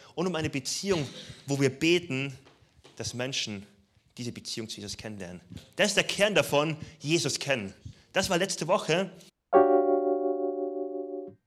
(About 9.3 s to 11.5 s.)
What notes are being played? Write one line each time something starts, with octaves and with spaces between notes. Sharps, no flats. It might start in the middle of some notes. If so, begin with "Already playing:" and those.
D4 F#4 G4 C#5 F5